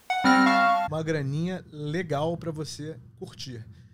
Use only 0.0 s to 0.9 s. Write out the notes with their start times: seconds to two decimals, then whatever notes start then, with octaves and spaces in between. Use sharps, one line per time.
0.10 F#5
0.24 G3 C4 F6 F#6 A#6
0.46 F5 A5 C#6 F6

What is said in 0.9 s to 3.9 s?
uma graninha legal para você curtir.